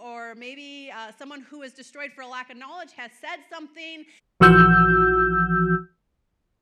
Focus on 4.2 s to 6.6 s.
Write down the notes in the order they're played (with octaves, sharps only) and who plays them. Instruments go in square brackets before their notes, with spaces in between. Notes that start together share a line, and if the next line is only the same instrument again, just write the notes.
[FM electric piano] A#1 E3 F3 F#4 E6 G6